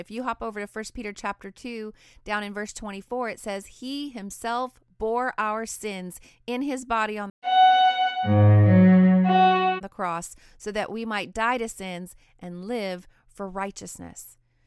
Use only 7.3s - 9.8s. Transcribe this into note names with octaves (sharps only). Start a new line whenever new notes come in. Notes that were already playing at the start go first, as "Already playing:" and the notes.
F#5
G#2
F#3
F#4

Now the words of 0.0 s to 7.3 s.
If you hop over to First Peter chapter 2, down in verse 24, it says, He himself bore our sins in his body on